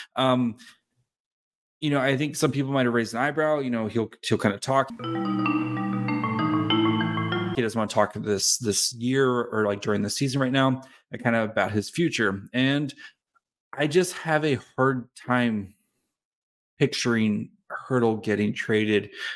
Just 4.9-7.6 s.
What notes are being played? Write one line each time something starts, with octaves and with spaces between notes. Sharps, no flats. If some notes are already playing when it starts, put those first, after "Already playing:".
Already playing: A#3
B2 E4
G3
B2 D#4
D#4
A#3 D4
B2
G3
B2
A3 D4
A2
E3 D#4
A2
A3 E4
A2
E3
A2
F#3 F4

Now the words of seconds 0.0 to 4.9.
um, you know, I think some people might have raised an eyebrow. You know, he'll he'll kind of talk.